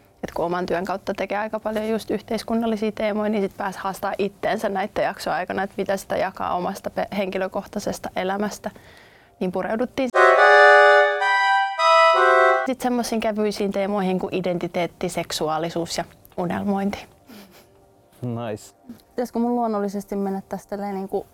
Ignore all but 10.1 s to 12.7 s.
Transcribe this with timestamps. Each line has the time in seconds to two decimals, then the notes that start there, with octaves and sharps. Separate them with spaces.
10.15 F#4 G4 C5 C#5 D#5 E5
10.37 G#4 D5 F#5
11.21 G5 B5
11.79 E5 B5 D#6
12.15 F#4 G4 C5 E5